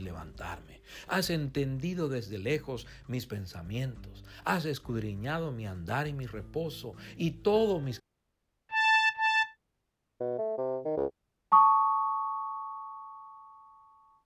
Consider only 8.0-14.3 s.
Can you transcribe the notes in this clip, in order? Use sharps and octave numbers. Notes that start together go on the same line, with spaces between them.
A5
A5
B2
A3
C3
D#3
C#2
A5 C#6 D#6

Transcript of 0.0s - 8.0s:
levantarme, has entendido desde lejos mis pensamientos, has escudriñado mi andar y mi reposo, y todos mis